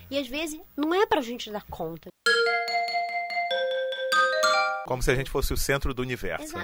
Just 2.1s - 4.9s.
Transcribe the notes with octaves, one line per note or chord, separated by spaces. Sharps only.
A#4 F6 G#6
F5
F5
F5
F5
F5
C5
C5
C5
C5 D#6 G6
D#5
D6 F6
G5